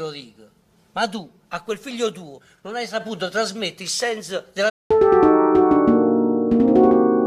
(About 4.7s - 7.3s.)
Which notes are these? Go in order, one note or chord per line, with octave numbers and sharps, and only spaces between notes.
A4
G4
F#4
D#4
F#4
D4
A#3
A#3
C4
D#4
F#4
G4
F#4